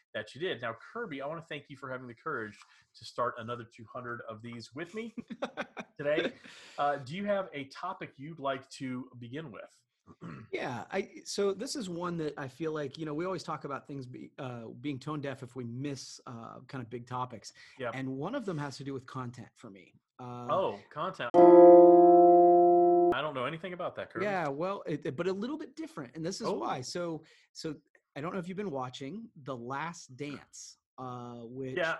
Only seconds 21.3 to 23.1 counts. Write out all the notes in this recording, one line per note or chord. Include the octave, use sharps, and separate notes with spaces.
F3 E4